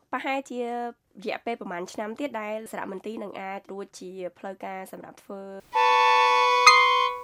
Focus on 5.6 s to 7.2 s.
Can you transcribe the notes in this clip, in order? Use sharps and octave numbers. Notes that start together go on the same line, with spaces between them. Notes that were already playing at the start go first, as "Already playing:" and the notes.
B4 A5 C#6
C6 D#6 C7